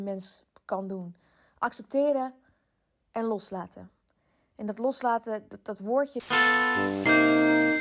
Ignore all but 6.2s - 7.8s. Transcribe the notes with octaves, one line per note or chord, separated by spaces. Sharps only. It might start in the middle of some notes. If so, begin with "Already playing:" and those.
B3 F4 A4
G2
C3 A#3 D#4 G6 C7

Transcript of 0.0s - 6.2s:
mens kan doen. Accepteren en loslaten. En dat loslaten, dat, woordje,